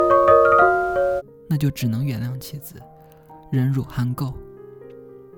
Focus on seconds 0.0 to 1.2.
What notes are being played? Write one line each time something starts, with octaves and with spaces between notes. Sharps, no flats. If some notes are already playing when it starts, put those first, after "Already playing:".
Already playing: F4 A#4 C#5 D#5 D#6
C#5 C#6
A#4 C#5 D#5 D#6
F6
D#6
F#4 F5 F6
C#5